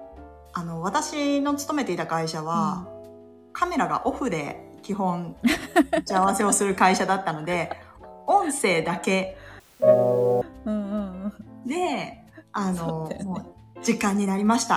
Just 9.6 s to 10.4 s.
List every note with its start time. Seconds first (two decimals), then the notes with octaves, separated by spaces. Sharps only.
9.81 B2 G3 B3 C#5 D#5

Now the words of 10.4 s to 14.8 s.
うんうんで、あそのねもう時間になりました。